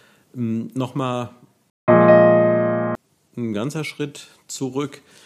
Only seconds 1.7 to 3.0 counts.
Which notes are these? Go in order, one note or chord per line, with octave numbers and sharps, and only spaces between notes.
A#2 F3 G#3 D#5
D#5